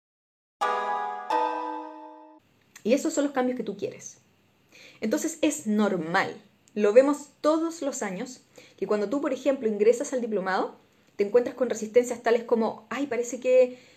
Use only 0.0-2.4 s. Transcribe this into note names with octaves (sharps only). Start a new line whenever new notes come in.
G#3 B3 G4 G#4
D#4 B4 A5